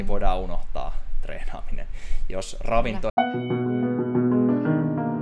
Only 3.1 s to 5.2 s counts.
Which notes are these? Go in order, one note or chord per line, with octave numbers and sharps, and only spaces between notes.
B3 F#5
B2
B2
G#3
B3
B2
B2
G#3
D4
D#3
D#3
A#3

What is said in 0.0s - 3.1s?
mm. voidaan unohtaa treenaaminen. Jos ravinto